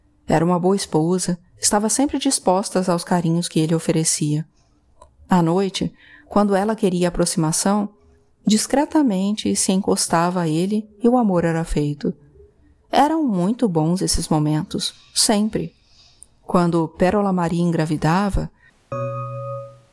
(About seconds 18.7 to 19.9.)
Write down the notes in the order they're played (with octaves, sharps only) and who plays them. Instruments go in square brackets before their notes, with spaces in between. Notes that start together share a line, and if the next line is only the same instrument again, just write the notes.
[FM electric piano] B2 C#5 D#6